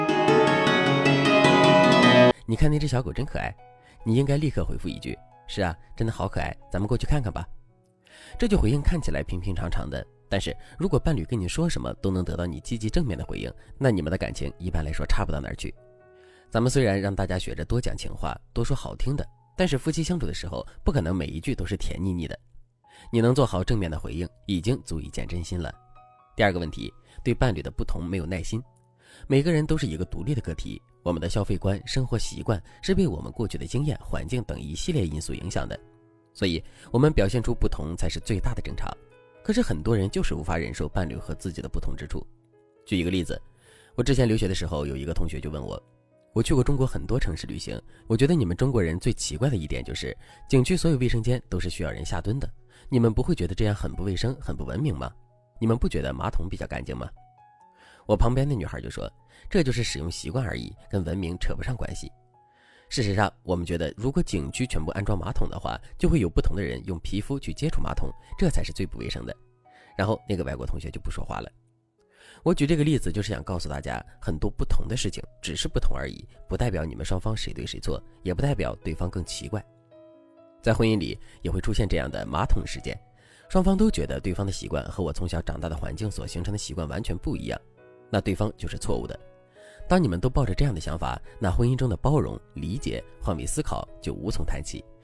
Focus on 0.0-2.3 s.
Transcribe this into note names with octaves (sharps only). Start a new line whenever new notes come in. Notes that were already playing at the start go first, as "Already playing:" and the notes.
Already playing: D#3 G#4
G#3 F#4
C#4 A4
F#3 C#5
C#4 F#5
C#3 F#5
C#3 E5
G#3 D#5
F#3 B4
F#3 B4
B3
E5
B2 D#5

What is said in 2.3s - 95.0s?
“你看那只小狗真可爱”，你应该立刻回复一句“是啊，真的好可爱，咱们过去看看吧”。这句回应看起来平平常常的，但是如果伴侣跟你说什么都能得到你积极正面的回应，那你们的感情一般来说差不到哪儿去。咱们虽然让大家学着多讲情话，多说好听的，但是夫妻相处的时候，不可能每一句都是甜腻腻的。你能做好正面的回应，已经足以见真心了。第二个问题，对伴侣的不同没有耐心。每个人都是一个独立的个体，我们的消费观、生活习惯是被我们过去的经验、环境等一系列因素影响的，所以我们表现出不同才是最大的正常。可是很多人就是无法忍受伴侣和自己的不同之处。举一个例子，我之前留学的时候，有一个同学就问我。我去过中国很多城市旅行，我觉得你们中国人最奇怪的一点就是，景区所有卫生间都是需要人下蹲的。你们不会觉得这样很不卫生、很不文明吗？你们不觉得马桶比较干净吗？我旁边的女孩就说：“这就是使用习惯而已，跟文明扯不上关系。”事实上，我们觉得如果景区全部安装马桶的话，就会有不同的人用皮肤去接触马桶，这才是最不卫生的。然后那个外国同学就不说话了。我举这个例子，就是想告诉大家，很多不同的事情只是不同而已，不代表你们双方谁对谁错，也不代表对方更奇怪。在婚姻里也会出现这样的马桶事件，双方都觉得对方的习惯和我从小长大的环境所形成的习惯完全不一样，那对方就是错误的。当你们都抱着这样的想法，那婚姻中的包容、理解、换位思考就无从谈起，